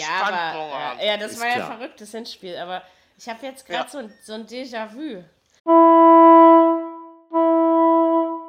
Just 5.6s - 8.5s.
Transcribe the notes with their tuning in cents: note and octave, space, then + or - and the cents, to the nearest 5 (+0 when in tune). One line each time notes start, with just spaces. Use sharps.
E4 +5
E4 -5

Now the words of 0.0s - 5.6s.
Ja, aber, äh, ja das war ja ein verrücktes Hinspiel, aber ich habe jetzt gerade ja. so, so ein Déjà-vu.